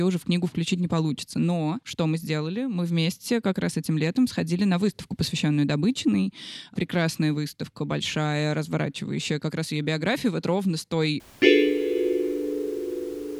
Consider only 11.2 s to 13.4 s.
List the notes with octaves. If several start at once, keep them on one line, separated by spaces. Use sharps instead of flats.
D4 F4 F#4 G#4 A4 B4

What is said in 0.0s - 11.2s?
уже в книгу включить не получится. Но что мы сделали? Мы вместе как раз этим летом сходили на выставку, посвященную Добычиной. Прекрасная выставка, большая, разворачивающая как раз ее биографию, вот ровно с той